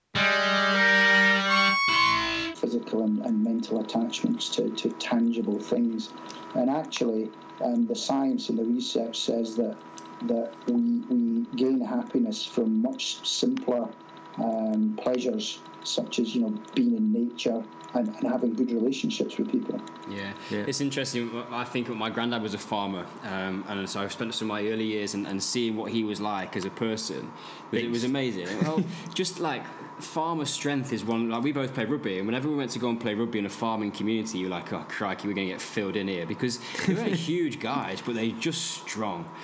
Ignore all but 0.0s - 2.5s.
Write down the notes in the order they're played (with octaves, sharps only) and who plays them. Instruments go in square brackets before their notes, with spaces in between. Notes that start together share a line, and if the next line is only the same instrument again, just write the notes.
[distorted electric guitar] G3 [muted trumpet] G#3
[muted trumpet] A#4
C#6
[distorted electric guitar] E4 C6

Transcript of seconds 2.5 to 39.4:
physical and, and mental attachments to, to tangible things. And actually, um, the science and the research says that that we, we gain happiness from much simpler um, pleasures, such as you know being in nature and, and, having good relationships with people. Yeah. yeah. it's interesting. I think my granddad was a farmer, um, and so I've spent some of my early years and, and seeing what he was like as a person. It was amazing. well, just like farmer strength is one. Like we both play rugby, and whenever we went to go and play rugby in a farming community, you're like, oh crikey, we're going to get filled in here because they were huge guys, but they just strong,